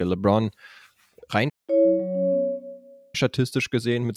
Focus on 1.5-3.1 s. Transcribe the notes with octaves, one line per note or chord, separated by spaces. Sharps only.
E4 C#5
F#3
F#3
C#4
B3